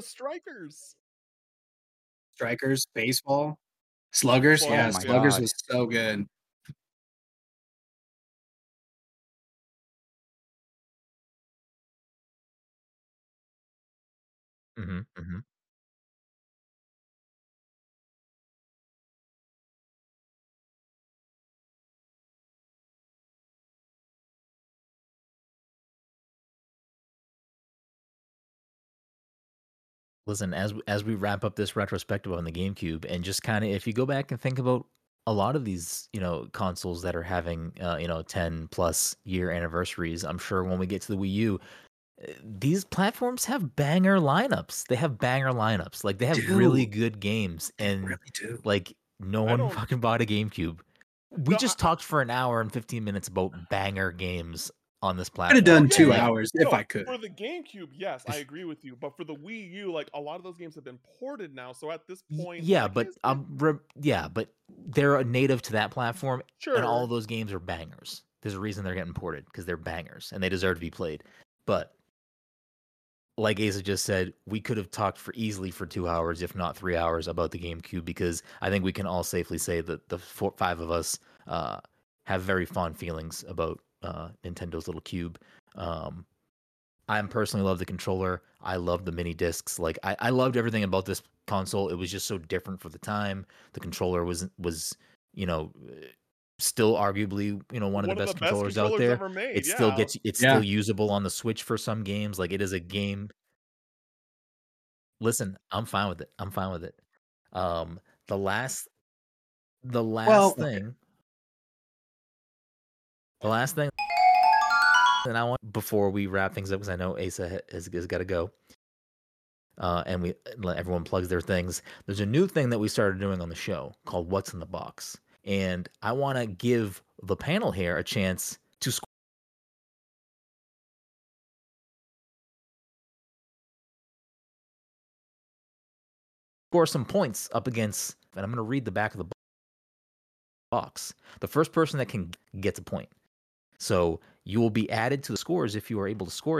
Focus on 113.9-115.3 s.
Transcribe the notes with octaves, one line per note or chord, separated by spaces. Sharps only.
G#5
F5
F#5
G#5
A5
G#6
D6
F6
F#6
B5
C#6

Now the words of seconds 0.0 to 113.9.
Strikers. Strikers, baseball, sluggers. Oh yeah, sluggers God. was so good. hmm hmm listen as as we wrap up this retrospective on the GameCube, and just kind of if you go back and think about a lot of these, you know, consoles that are having, uh, you know, ten plus year anniversaries, I'm sure when we get to the Wii U, uh, these platforms have banger lineups. They have banger lineups. Like they have really good games, and really like no I one fucking bought a GameCube. We No, I- just talked for an hour and 15 minutes about banger games on this platform. I'd have done two yeah. hours if No, I could. For the GameCube, yes, I agree with you. But for the Wii U, like a lot of those games have been ported now. So at this point, yeah, like, but um, re- yeah, but they're a native to that platform, sure. and all of those games are bangers. There's a reason they're getting ported because they're bangers and they deserve to be played. But like Asa just said, we could have talked for easily for two hours, if not three hours, about the GameCube because I think we can all safely say that the four, five of us uh, have very fond feelings about uh, Nintendo's little cube. Um, I personally love the controller. I love the mini discs. Like I, I loved everything about this console. It was just so different for the time. The controller was was you know still arguably you know one of the best controllers out there. ever made. It still gets it's Yeah. still usable on the Switch for some games. Like it is a game. Listen, I'm fine with it. I'm fine with it. Um, the last, the last Well, okay. thing, the last thing